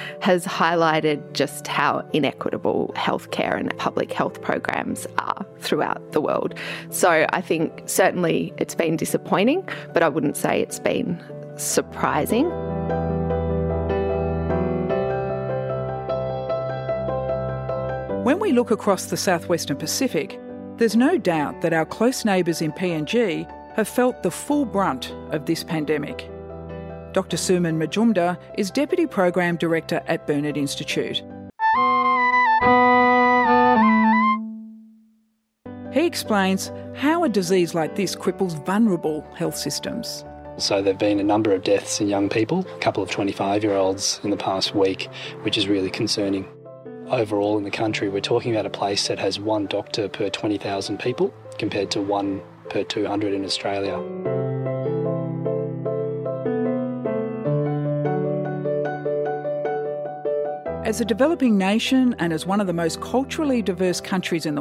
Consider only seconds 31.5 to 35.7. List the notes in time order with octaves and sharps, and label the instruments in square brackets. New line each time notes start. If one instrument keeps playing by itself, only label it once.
[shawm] A5
[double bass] B3 [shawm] C6
[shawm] C6
B5
B5
A5
[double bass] B3 [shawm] B5
[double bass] B3 [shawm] A5
[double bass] A3 [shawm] A5
[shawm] C6
B5
A5
B5
C6